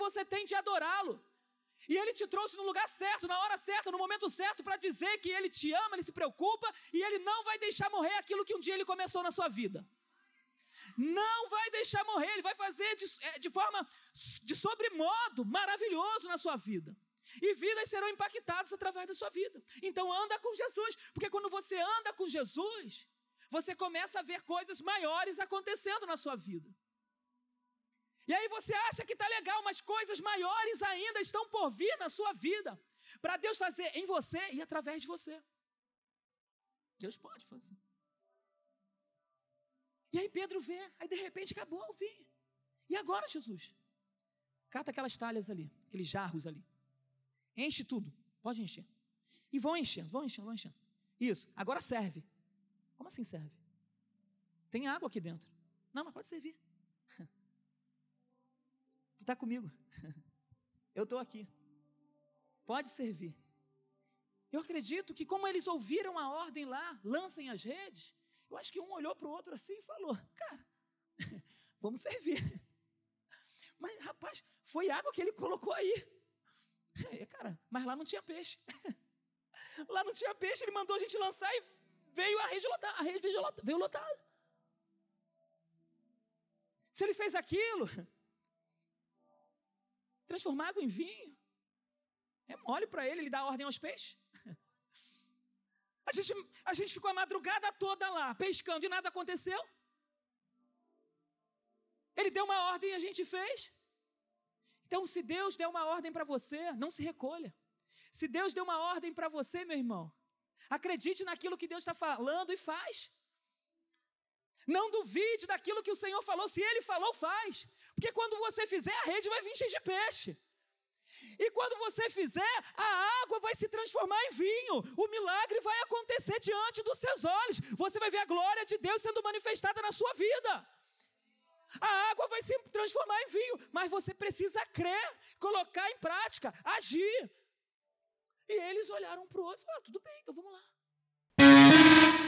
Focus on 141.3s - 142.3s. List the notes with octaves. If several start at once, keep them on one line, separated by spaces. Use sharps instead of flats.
C#3
D#4 E4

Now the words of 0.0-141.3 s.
você tem de adorá-lo. E Ele te trouxe no lugar certo, na hora certa, no momento certo, para dizer que Ele te ama, Ele se preocupa e Ele não vai deixar morrer aquilo que um dia Ele começou na sua vida. Não vai deixar morrer, Ele vai fazer de, é, de forma, de sobremodo, maravilhoso na sua vida. E vidas serão impactadas através da sua vida. Então anda com Jesus, porque quando você anda com Jesus, você começa a ver coisas maiores acontecendo na sua vida. E aí você acha que está legal, mas coisas maiores ainda estão por vir na sua vida, para Deus fazer em você e através de você. Deus pode fazer. E aí Pedro vê, aí de repente acabou o vinho. E agora, Jesus? Cata aquelas talhas ali, aqueles jarros ali. Enche tudo, pode encher. E vão enchendo, vão enchendo, vão enchendo. Isso, agora serve. Como assim serve? Tem água aqui dentro. Não, mas pode servir. Tu está comigo. Eu estou aqui. Pode servir. Eu acredito que, como eles ouviram a ordem lá, lancem as redes, eu acho que um olhou para o outro assim e falou: Cara, vamos servir. Mas, rapaz, foi água que ele colocou aí. É, cara, mas lá não tinha peixe. Lá não tinha peixe, ele mandou a gente lançar e veio a rede lotada. A rede veio lotada. Se ele fez aquilo, transformar água em vinho, é mole para ele, ele dá ordem aos peixes. A gente, a gente ficou a madrugada toda lá, pescando e nada aconteceu. Ele deu uma ordem e a gente fez. Então, se Deus deu uma ordem para você, não se recolha. Se Deus deu uma ordem para você, meu irmão, acredite naquilo que Deus está falando e faz. Não duvide daquilo que o Senhor falou. Se Ele falou, faz. Porque quando você fizer, a rede vai vir cheia de peixe. E quando você fizer, a água vai se transformar em vinho. O milagre vai acontecer diante dos seus olhos. Você vai ver a glória de Deus sendo manifestada na sua vida. A água vai se transformar em vinho, mas você precisa crer, colocar em prática, agir. E eles olharam para o outro e falaram: tudo bem, então vamos lá.